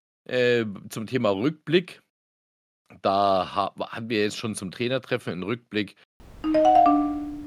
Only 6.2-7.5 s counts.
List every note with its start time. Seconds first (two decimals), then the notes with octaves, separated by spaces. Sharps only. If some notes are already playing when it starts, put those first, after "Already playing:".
6.44 D#4
6.54 D#5
6.65 F#5
6.75 F5
6.86 D4